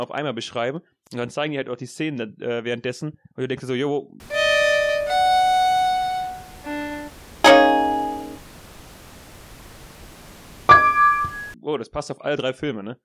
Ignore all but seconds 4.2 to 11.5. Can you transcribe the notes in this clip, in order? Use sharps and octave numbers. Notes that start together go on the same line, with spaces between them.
D5 D#5
F#5
D4
A#3 C#4 D#4 G#4
D6 G#6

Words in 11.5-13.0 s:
oh, das passt auf alle drei Filme, ne?